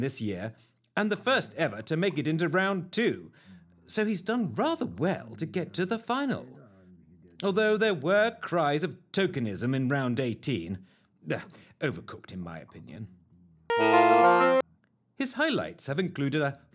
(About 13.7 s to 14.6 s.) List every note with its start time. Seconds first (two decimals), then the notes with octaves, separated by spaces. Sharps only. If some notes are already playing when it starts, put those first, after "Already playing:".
Already playing: A#4
13.79 A2
13.93 F4
14.08 A#3
14.23 F3
14.38 C4